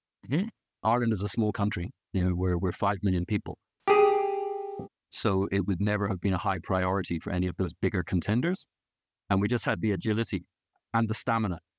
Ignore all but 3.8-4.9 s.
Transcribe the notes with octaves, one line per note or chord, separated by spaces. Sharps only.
G4 G#4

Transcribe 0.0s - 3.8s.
Mm-hmm. Ireland is a small country, you know, we're, we're 5 million people.